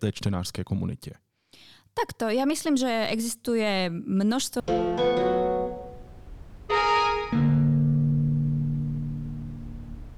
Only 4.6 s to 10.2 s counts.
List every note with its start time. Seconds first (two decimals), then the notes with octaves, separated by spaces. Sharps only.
4.68 F3 A3
4.97 B3 C#6
5.17 F#3
6.70 G#4 A#4 G#5
7.32 D1 D3 A#3